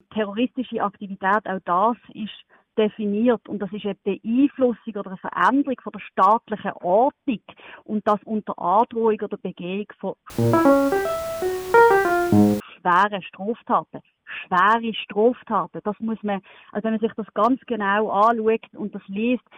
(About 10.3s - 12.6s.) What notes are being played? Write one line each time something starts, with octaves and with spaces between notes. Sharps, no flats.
A#2
E4
C#4
G4
E5
F#4
A#4
G4
F4
G#2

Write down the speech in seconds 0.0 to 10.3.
Terroristische Aktivität, auch das ist definiert. Und das ist eine Beeinflussung oder eine Veränderung von der staatlichen Ordnung und das unter Androhung oder Begehung von